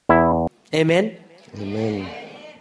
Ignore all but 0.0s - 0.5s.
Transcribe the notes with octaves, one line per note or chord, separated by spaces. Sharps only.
E2 E4